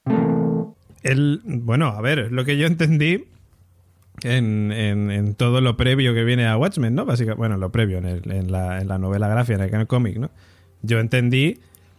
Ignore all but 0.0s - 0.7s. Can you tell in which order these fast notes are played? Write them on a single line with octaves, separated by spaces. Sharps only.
C3 A3 A#3 E3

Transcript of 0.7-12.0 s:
él, bueno, a ver, lo que yo entendí en, en, todo lo previo que viene a Watchmen, ¿no? Básicamente, bueno, lo previo, en, la, en la, novela gráfica, en el, cómic, ¿no? Yo entendí,